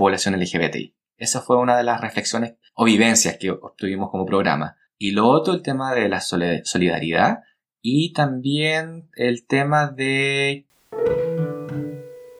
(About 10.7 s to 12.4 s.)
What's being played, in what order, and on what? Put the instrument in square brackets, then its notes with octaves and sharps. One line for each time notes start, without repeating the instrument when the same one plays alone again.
[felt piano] A4
A#4
[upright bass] E3 [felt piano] B4
[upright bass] D3
D3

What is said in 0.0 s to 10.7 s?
población LGBTI. Esa fue una de las reflexiones o vivencias que obtuvimos como programa. Y lo otro, el tema de la solidaridad y también el tema de